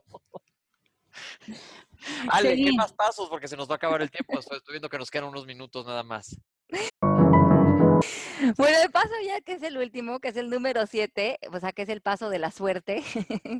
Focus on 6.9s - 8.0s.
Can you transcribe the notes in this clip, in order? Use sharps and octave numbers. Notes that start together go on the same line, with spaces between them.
G1 C#6
F#2 C#3 E3
G1 B5
F#2 C#3 E3
G2
E3 G#3 B3